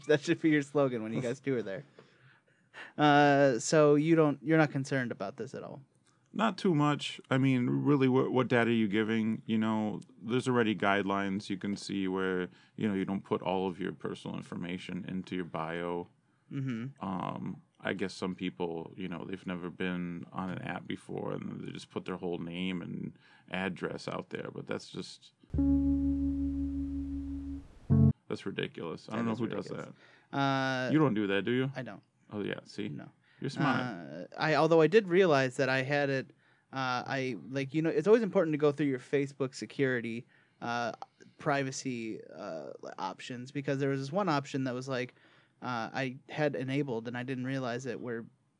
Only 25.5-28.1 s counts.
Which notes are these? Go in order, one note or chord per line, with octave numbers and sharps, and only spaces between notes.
D2 C#4
F#2 C#3 A3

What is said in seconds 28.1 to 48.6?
that's ridiculous. I don't know who ridiculous. does Uh, that. You don't do that, do you? I don't. Oh yeah, see, No. you're smart. Uh, I although I did realize that I had it. Uh, I like you know it's always important to go through your Facebook security uh, privacy uh, options because there was this one option that was like uh, I had enabled and I didn't realize it where